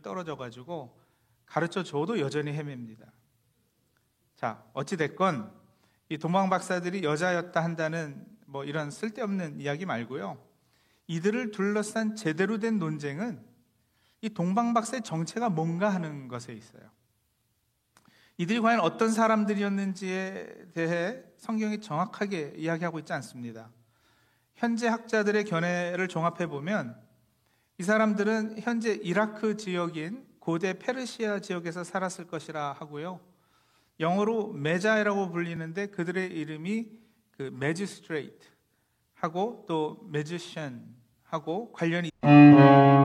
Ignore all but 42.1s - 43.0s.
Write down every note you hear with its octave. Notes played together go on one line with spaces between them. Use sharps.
D3
C#3